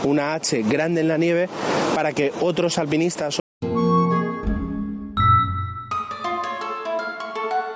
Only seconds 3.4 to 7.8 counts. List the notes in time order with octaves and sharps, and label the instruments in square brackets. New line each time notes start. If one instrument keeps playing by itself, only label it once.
[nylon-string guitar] C3 F3 A#3
[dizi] C#6
[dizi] G#4 [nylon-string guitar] D#5
[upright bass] G#3 C#4
[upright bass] F#2 A#2 [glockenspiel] E6 B6
[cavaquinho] D#6
D5
F4
C#5
A4
E4
F5
C#6
A4
F#5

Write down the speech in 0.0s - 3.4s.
una H grande en la nieve, para que otros alpinistas,